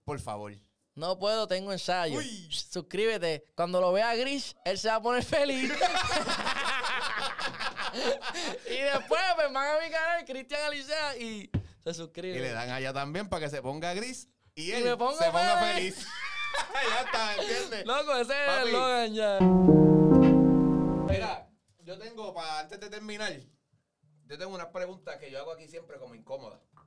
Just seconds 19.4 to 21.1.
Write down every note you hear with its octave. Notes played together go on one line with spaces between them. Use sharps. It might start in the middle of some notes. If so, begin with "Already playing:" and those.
Already playing: F3 F#3
D#3
C4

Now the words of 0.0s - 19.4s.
Por favor. No puedo, tengo ensayo. Suscríbete. Cuando lo vea Gris, él se va a poner feliz. y después me pues, van a mi canal, Cristian Alicea, y se suscribe. Y le dan allá también para que se ponga gris y él se ponga feliz. ya está, ¿entiendes? Loco, ese es el Logan ya.